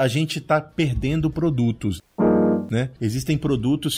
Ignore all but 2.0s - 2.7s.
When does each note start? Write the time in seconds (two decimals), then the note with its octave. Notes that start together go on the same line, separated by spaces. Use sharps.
2.18 G2 F3 A#3 D#4 G#4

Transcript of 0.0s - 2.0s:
a gente está perdendo produtos,